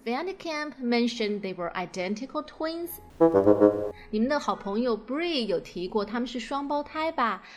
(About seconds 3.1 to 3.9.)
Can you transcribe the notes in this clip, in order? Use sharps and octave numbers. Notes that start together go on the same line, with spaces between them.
E3
G2
G#2
G#2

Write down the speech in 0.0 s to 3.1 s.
Vandekamp mentioned they were identical twins。